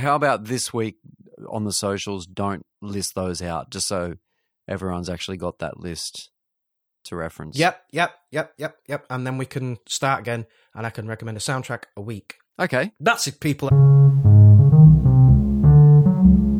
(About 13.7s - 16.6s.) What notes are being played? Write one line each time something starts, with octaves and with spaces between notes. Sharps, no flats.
C#3
G#2
C#3
D#3
B1
C3
C#2
D3
F#3
C#2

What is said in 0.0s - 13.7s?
how about this week on the socials? Don't list those out, just so everyone's actually got that list to reference. Yep, yep, yep, yep, yep. And then we can start again, and I can recommend a soundtrack a week. Okay. That's if people